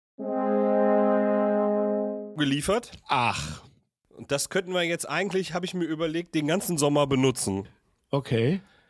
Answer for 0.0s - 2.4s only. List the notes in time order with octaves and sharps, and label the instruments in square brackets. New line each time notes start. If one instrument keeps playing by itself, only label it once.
[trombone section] G#3 C4